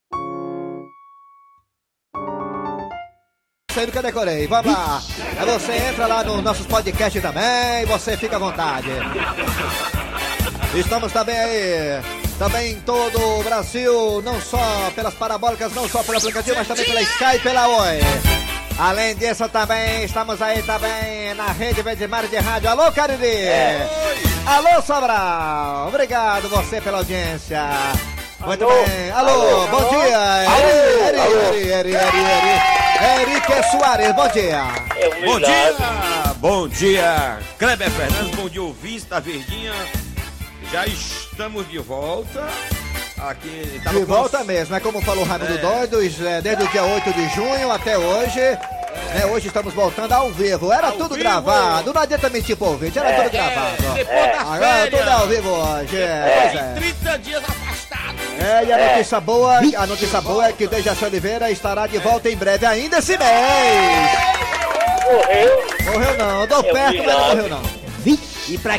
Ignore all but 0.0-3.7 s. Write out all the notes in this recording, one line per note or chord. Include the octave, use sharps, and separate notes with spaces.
C#3 F3 C#4 F4 C#6
C#3 G3 D4 C#6
A#5
C#6
C#6
A5
A5
F5